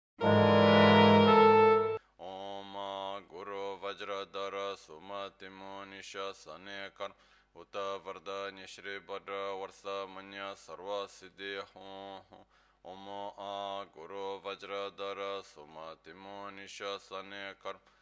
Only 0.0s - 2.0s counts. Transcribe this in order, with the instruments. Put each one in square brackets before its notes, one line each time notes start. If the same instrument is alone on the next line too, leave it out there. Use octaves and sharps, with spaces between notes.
[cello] G#2 E3 [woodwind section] D3 F3 G#3 [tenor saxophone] A#4
[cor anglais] A4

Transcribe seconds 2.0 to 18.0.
ओम गुरु वज्रधर सुमतिमो निशासने कर उत वरदान्य श्री भद्र वर्ष मन्य सर्व सिद्धि हों ओम आ गुरु वज्रधर सुमतिमो निशासने कर